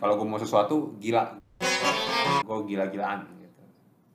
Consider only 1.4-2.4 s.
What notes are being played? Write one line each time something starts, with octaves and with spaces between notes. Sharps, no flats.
F#3 B3 C4
B2 G3 C#4
A3
C3 A3 A#3
C#3 F3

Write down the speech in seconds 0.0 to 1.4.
kalau gue mau sesuatu gila